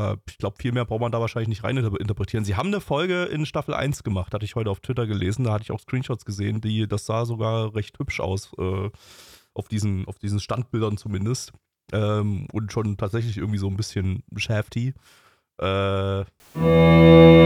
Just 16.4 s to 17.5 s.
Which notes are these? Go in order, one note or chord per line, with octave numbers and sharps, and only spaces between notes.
E2 E3